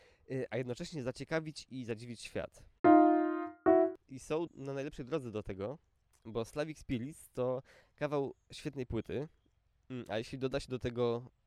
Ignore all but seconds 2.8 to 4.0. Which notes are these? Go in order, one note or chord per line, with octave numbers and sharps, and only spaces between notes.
D#4 F4
E4 F#4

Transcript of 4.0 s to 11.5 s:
I są na najlepszej drodze do tego, bo Slavic Spirits to kawał świetnej płyty, mm, a jeśli doda się do tego